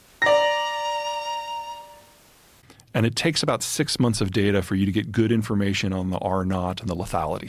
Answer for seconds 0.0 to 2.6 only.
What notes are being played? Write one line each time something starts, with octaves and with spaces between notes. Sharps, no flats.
D5 A#5 A#6